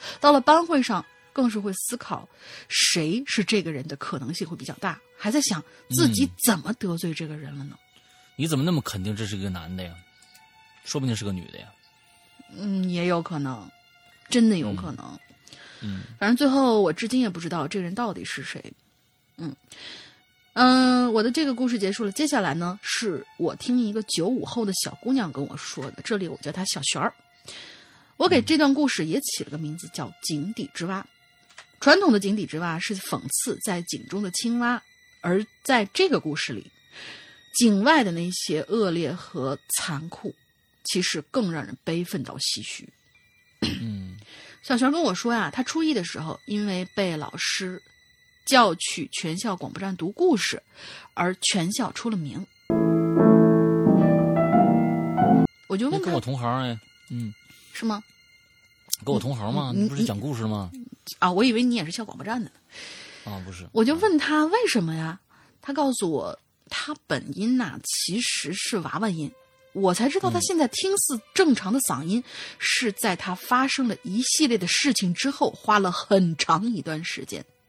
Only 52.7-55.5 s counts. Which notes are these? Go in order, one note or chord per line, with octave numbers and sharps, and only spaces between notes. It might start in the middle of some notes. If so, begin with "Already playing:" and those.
Already playing: E3 A3 C#4 E4 G#4
E3 A3 C#4 E4
E3 G3 A#3 D#4
D5
D5
E5
E3 G3 A#3 D#4 F5
F#5
E3 A3 C4 F4 F5